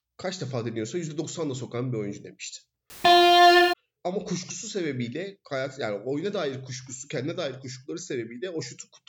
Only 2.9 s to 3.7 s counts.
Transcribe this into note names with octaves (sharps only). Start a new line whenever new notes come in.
F4